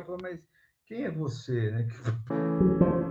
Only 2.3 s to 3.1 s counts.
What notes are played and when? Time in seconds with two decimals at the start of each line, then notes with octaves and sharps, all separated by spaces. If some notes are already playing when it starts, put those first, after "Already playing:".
Already playing: C#3 E3 A3
2.60 F#3
2.81 F3